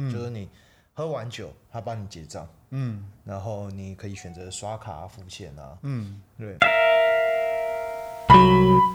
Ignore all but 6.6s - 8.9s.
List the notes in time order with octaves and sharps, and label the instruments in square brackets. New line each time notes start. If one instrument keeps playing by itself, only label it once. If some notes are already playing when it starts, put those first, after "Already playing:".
[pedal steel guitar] A#4 E5 F5
[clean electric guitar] C2 F#3 [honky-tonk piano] B5